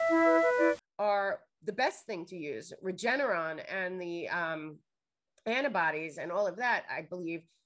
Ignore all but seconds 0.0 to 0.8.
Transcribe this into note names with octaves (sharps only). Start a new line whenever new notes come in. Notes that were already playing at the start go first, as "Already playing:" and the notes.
Already playing: E5
E4
B4
B4
E4 D5